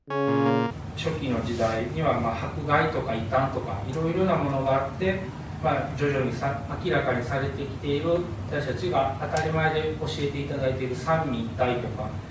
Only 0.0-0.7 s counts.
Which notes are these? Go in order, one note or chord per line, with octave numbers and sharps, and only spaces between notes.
C#3 C#4
A#2
A#3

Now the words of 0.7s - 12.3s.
初期の時代には、まあ、迫害とか異端とかいろいろなものがあって、まあ、徐々にさ明らかにされてきている私たちが当たり前で教えていただいている三位一体とか